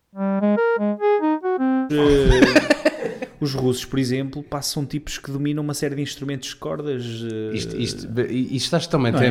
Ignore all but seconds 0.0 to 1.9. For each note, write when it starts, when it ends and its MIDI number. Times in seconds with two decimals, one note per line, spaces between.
0.16 0.37 55
0.41 0.57 56
0.57 0.74 70
0.79 0.92 56
1.00 1.16 68
1.22 1.35 63
1.43 1.57 66
1.59 1.83 60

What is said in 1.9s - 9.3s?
eh, os russos, por exemplo, são tipos que dominam uma série de instrumentos de cordas. eh, Isto, isto, isto acho que também Não tem é?